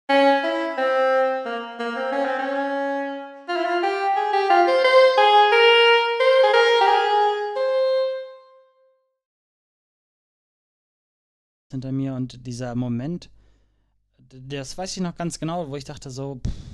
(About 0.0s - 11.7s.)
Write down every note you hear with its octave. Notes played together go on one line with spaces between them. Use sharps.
C#4
E4
C4
A#3
A#3
C4
C#4
C4
C#4
F4
E4
F4
G4
G#4
G4
F4
C5
C5
G#4
A#4
C5
G#4
A#4
G4
G#4
C5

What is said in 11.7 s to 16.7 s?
hinter mir und dieser Moment, das weiß ich noch ganz genau, wo ich dachte so,